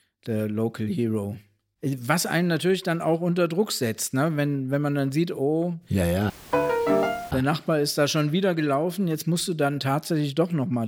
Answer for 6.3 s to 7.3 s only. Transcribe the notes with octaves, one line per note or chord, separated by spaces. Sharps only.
D2 B4
A#4
D3 G3 A#3 E5
F5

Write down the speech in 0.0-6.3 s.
der Local Hero. Was einen natürlich dann auch unter Druck setzt, ne? wenn, wenn man dann sieht, oh, ja, ja.